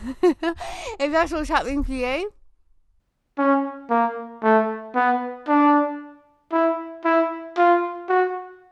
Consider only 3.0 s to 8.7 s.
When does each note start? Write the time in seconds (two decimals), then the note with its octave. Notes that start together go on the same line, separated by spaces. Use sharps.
3.38 C#4
3.90 A#3
4.43 A3
4.95 B3
5.48 D4
6.52 E4
7.05 E4
7.58 F4
8.09 F#4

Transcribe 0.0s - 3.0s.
if that's what's happening for you,